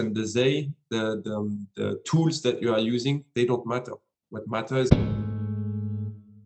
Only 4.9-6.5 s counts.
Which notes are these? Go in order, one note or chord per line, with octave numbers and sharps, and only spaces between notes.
G#2 G#3 A3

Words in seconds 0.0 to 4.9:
and the they, the, the, um, the tools that you are using, they don't matter. What matters